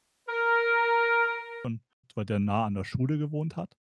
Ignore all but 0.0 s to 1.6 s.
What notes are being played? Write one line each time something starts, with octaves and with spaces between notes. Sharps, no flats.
A#4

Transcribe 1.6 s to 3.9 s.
und weil der nah an der Schule gewohnt hat.